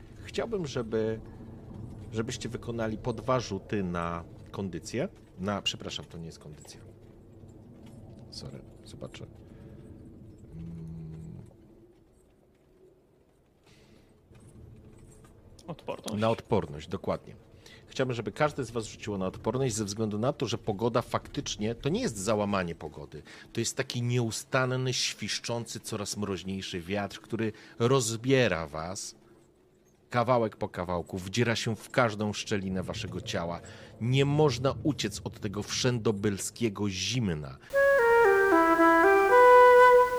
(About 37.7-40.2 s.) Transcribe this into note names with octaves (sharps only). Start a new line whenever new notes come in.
C#5
A#4
G4
E4
E4
G4
B4